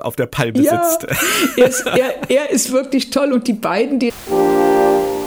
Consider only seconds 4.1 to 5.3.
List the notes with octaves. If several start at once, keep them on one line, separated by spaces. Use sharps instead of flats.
F3 A#3 D4 G4